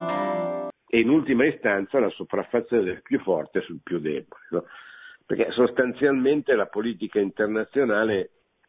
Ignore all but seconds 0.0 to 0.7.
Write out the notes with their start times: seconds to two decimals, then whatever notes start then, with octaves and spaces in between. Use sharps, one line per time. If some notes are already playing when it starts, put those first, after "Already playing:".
Already playing: F3 C4 D4 E4
0.08 G3 A#3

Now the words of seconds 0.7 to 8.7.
e in ultima istanza la sopraffazione del più forte sul più debole. No? Perché sostanzialmente la politica internazionale